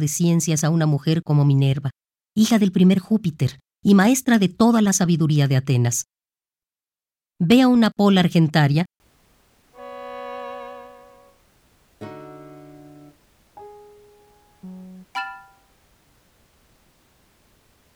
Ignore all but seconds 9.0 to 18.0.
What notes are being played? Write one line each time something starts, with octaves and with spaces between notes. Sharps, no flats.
B3 C#5
D3 D#4 F#4
G#4 G#5
F#3
G5 B5 F6 A6 E7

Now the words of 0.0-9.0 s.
de ciencias a una mujer como Minerva, hija del primer Júpiter y maestra de toda la sabiduría de Atenas. Veo una pola argentaria